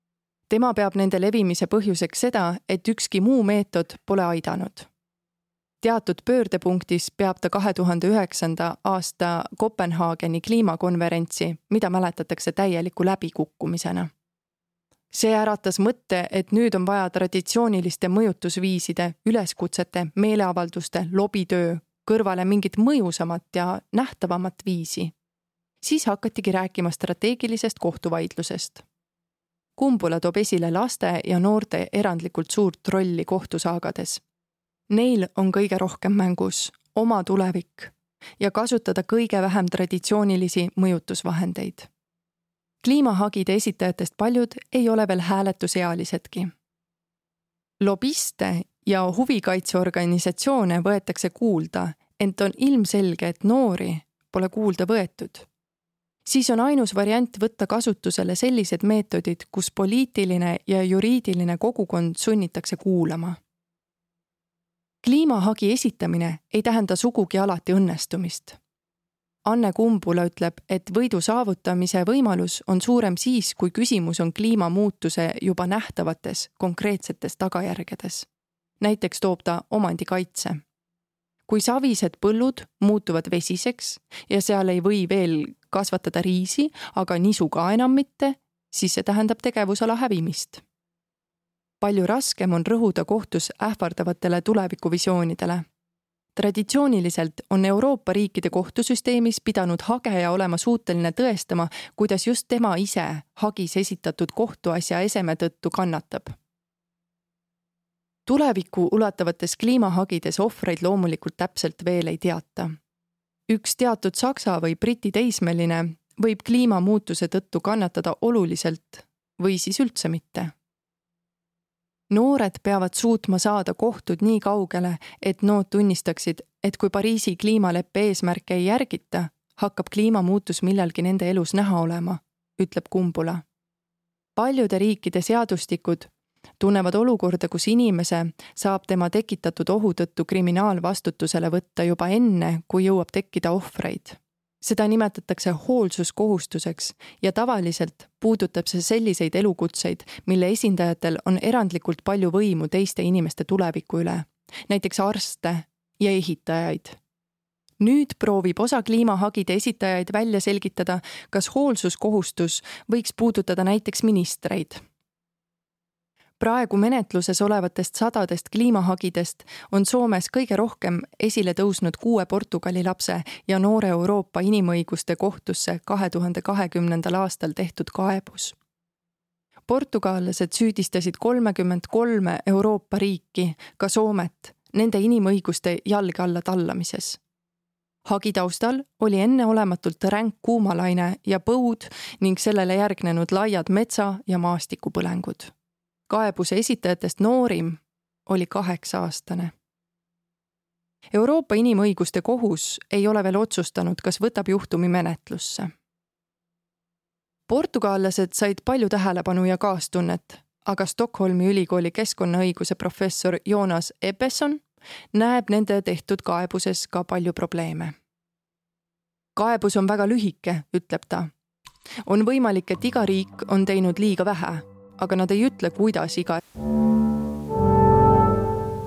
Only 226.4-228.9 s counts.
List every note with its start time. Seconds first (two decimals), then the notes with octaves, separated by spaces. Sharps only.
226.56 D2
227.49 F1 G#2 G3 A4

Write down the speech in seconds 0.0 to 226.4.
tema peab nende levimise põhjuseks seda, et ükski muu meetod pole aidanud teatud pöördepunktis peab ta kahe tuhande üheksanda aasta Kopenhaageni kliimakonverentsi, mida mäletatakse täieliku läbikukkumisena. See äratas mõtte, et nüüd on vaja traditsiooniliste mõjutusviiside, üleskutsete, meeleavalduste, lobitöö kõrvale mingit mõjusamat ja nähtavamat viisi. siis hakatigi rääkima strateegilisest kohtuvaidlusest Kumbula toob esile laste ja noorte erandlikult suurt rolli kohtusaagades Neil on kõige rohkem mängus oma tulevik ja kasutada kõige vähem traditsioonilisi mõjutusvahendeid. Kliimahagide esitajatest paljud ei ole veel hääletusealisedki. lobiste ja huvikaitseorganisatsioone võetakse kuulda, ent on ilmselge, et noori pole kuulda võetud. siis on ainus variant võtta kasutusele sellised meetodid, kus poliitiline ja juriidiline kogukond sunnitakse kuulama kliimahagi esitamine ei tähenda sugugi alati õnnestumist. Anne Kumbula ütleb, et võidu saavutamise võimalus on suurem siis, kui küsimus on kliimamuutuse juba nähtavates konkreetsetes tagajärgedes. näiteks toob ta omandikaitse. kui savised põllud muutuvad vesiseks ja seal ei või veel kasvatada riisi, aga nisu ka enam mitte, siis see tähendab tegevusala hävimist palju raskem on rõhuda kohtus ähvardavatele tulevikuvisioonidele. Traditsiooniliselt on Euroopa riikide kohtusüsteemis pidanud hageja olema suuteline tõestama, kuidas just tema ise hagis esitatud kohtuasja eseme tõttu kannatab. tulevikku ulatavates kliimahagides ohvreid loomulikult täpselt veel ei teata. üks teatud Saksa või Briti teismeline võib kliimamuutuse tõttu kannatada oluliselt või siis üldse mitte noored peavad suutma saada kohtud nii kaugele, et nood tunnistaksid, et kui Pariisi kliimaleppe eesmärke ei järgita, hakkab kliimamuutus millalgi nende elus näha olema, ütleb Kumbula. paljude riikide seadustikud tunnevad olukorda, kus inimese saab tema tekitatud ohu tõttu kriminaalvastutusele võtta juba enne, kui jõuab tekkida ohvreid. Seda nimetatakse hoolsuskohustuseks ja tavaliselt puudutab see selliseid elukutseid, mille esindajatel on erandlikult palju võimu teiste inimeste tuleviku üle, näiteks arste ja ehitajaid. nüüd proovib osa kliimahagide esitajaid välja selgitada, kas hoolsuskohustus võiks puudutada näiteks ministreid praegu menetluses olevatest sadadest kliimahagidest on Soomes kõige rohkem esile tõusnud kuue Portugali lapse ja noore Euroopa Inimõiguste Kohtusse kahe tuhande kahekümnendal aastal tehtud kaebus. portugallased süüdistasid kolmekümmend kolme Euroopa riiki, ka Soomet, nende inimõiguste jalge alla tallamises hagi taustal oli enneolematult ränk kuumalaine ja põud ning sellele järgnenud laiad metsa- ja maastikupõlengud kaebuse esitajatest noorim oli kaheksa-aastane. Euroopa Inimõiguste Kohus ei ole veel otsustanud, kas võtab juhtumi menetlusse. portugallased said palju tähelepanu ja kaastunnet, aga Stockholmi ülikooli keskkonnaõiguse professor Jonas Ebbesson näeb nende tehtud kaebuses ka palju probleeme. kaebus on väga lühike, ütleb ta. on võimalik, et iga riik on teinud liiga vähe aga nad ei ütle, kuidas iga